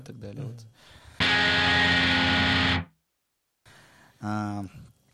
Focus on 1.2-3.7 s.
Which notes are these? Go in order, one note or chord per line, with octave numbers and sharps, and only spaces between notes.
F2 G#3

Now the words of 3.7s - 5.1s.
А,